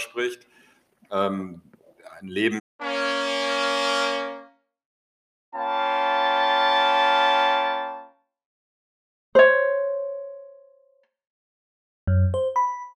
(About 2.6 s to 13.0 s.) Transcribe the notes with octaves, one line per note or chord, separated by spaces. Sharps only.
A#3 C#4
A#3 C#4 F4 G5 A5 B5
C5 C#5
F#2
C5
B5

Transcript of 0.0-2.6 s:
spricht. Ähm, ein Leben